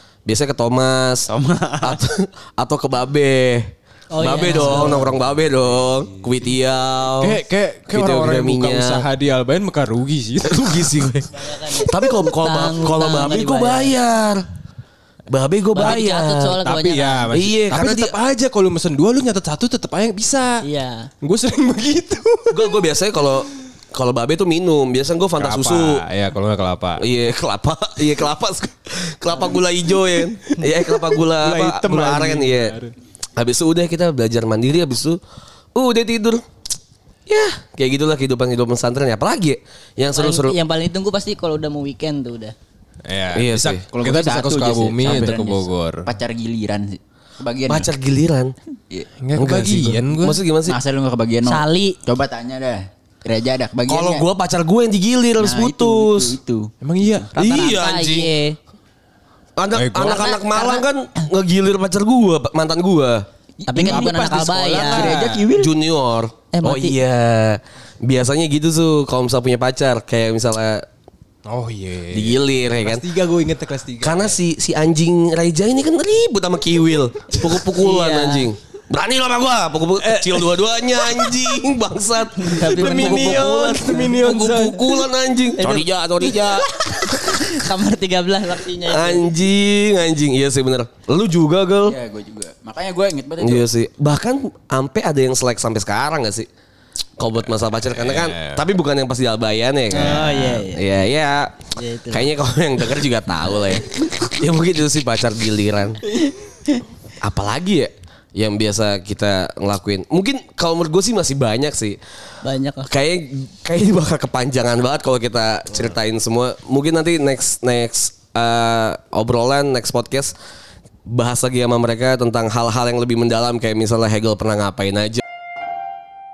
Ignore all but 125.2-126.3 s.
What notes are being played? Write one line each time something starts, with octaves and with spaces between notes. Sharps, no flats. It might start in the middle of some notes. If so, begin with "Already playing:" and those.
Already playing: F5
F5
G5